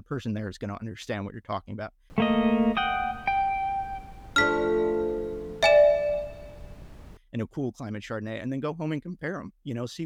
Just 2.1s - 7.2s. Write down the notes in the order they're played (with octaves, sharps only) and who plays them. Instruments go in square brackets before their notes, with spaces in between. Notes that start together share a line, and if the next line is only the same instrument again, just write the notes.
[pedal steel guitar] A3 A#3 D#5
F#5 G5 D#6
G5
[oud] F3 A3 D4 [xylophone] F6 B6
[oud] D5 [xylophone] E5 G#5 E7